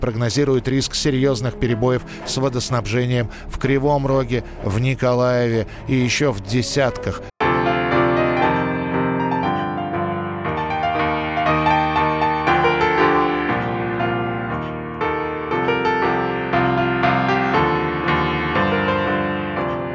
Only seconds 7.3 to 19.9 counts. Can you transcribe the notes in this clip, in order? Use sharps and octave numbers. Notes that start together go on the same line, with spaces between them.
D2 C3 F3 A4
F4
D2 C3 F3 D5
D#5
G5
F2 C3 D#3 A5
F2 C3 D#3
A#5
A5
G2 D3 F3 G5
G5
F5
G2 D3 F3
D#2 D#3
A5
G5
F5
D#2 D#3
F5
D#2 D#3 D#5
A5
G5
D#2 D#3 A5
A5
D2 D3 F3 G5
A#4
A4
D2 D3 F3 G4
C2 A#2 F3
C2 A#2 F3 F4
D#2 D#3
D#2 D#3 A4
C2 C3 F3 A4
A#4
A4
C2 C3 F3 G4
C2 C3 F3 F4
F4
C2 C3 F3 F4
G4
D#2 D3 F3 A4
D#2 D3 F3
G2 D3 F3 C5
A#4
C5
G2 D3 F3
D2 C3 F3 D5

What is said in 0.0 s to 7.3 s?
Прогнозируют риск серьезных перебоев с водоснабжением в Кривом Роге, в Николаеве и еще в десятках